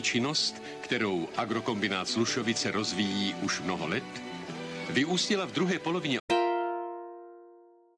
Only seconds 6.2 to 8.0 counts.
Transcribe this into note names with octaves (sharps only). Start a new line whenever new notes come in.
F4 A#4 E5 G5